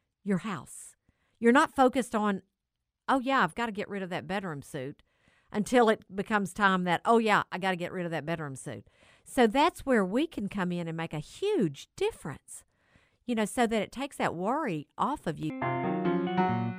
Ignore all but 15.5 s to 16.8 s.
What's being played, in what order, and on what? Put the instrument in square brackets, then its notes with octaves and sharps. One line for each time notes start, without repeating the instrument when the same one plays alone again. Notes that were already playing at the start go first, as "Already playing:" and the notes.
Already playing: [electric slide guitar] C4
[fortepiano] C3 [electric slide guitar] F4
[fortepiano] D#3 [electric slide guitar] F#3
[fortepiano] F3 [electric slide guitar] C#4
[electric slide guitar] F#4
[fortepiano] F#3
[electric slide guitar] A#2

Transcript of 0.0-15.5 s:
your house. You're not focused on, oh yeah, I've got to get rid of that bedroom suit until it becomes time that, oh yeah, I got to get rid of that bedroom suit. So that's where we can come in and make a huge difference. You know, so that it takes that worry off of you.